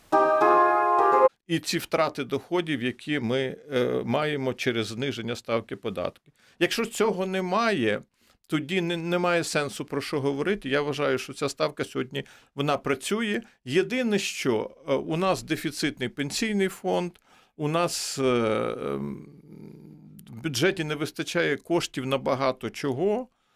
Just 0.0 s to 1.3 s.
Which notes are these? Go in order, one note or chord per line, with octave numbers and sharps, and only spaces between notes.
D#4 G4
F4 G#4
G4 A#4
G#4 C5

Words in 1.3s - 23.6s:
і ці втрати доходів, які ми е, маємо через зниження ставки податків. Якщо цього немає, тоді не, немає сенсу про що говорити. Я вважаю, що ця ставка сьогодні вона працює. Єдине, що е, у нас дефіцитний пенсійний фонд, у нас е, в бюджеті не вистачає коштів на багато чого.